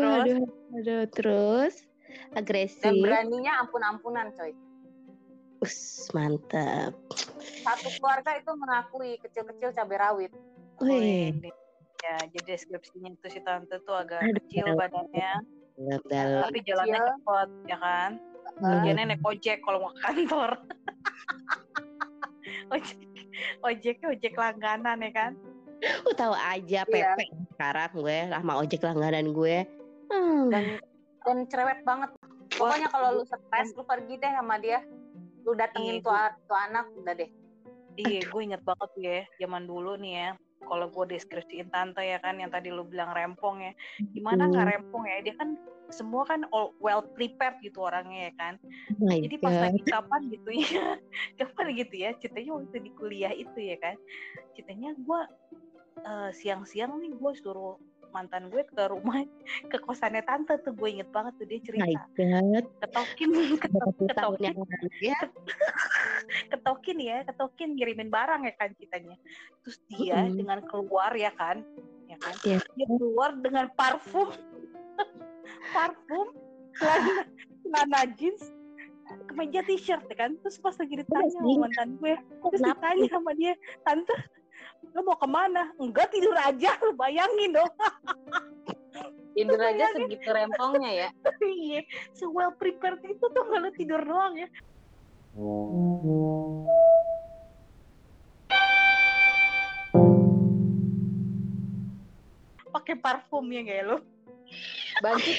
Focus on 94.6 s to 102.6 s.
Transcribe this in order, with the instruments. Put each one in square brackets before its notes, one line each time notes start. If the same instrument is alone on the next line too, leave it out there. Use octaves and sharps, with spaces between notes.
[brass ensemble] G#2
F3
D#3
E5
[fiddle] G5 D6
[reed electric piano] G#2 B2 F3 G3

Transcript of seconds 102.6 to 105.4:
pakai parfum ya kayak lo Banci